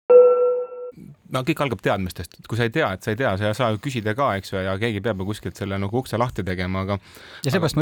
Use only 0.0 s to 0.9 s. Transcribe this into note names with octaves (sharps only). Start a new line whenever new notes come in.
B4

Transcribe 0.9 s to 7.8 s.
no kõik algab teadmistest, et kui sa ei tea, et sa ei tea, sa ei saa ju küsida ka, eks ju, ja keegi peab ju kuskilt selle nagu ukse lahti tegema, aga ja seepärast aga...